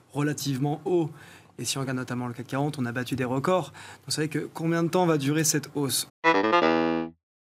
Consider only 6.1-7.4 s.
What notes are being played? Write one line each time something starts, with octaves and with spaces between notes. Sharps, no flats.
E3
G2
A2
F3
E2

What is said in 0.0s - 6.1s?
relativement hauts. Et si on regarde notamment le CAC 40, on a battu des records. Donc c'est vrai que combien de temps va durer cette hausse?